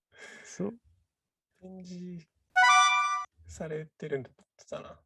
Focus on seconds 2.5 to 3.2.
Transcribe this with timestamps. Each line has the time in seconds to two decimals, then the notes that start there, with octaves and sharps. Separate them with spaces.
2.57 F#5
2.63 B5
2.69 D6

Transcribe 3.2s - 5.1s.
されてるんだったな。